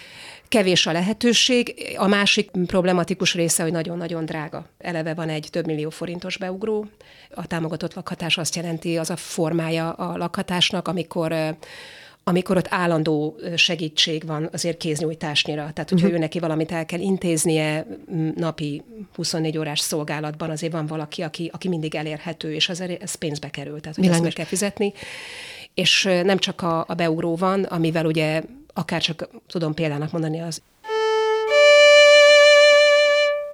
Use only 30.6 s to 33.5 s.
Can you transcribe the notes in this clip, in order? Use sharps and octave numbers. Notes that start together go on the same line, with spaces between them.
A4
D5